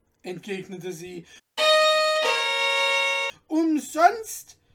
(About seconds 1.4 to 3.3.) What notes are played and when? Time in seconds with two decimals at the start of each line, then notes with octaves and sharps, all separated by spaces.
1.57 D#5
2.22 A#4 C#5